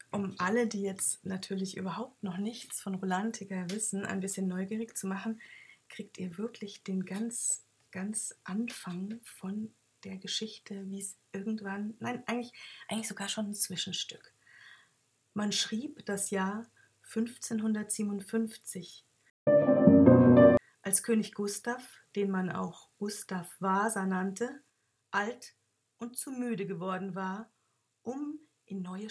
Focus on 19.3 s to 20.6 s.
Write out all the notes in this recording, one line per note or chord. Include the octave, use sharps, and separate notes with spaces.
D3 D5
C4 D5
D5
F#2
B2 C5
B2
D5